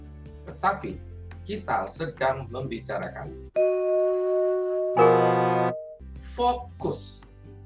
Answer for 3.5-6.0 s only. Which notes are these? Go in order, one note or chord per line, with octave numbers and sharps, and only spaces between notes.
F#4 D#5
B2 F3 B3 G#4 A#4 G#5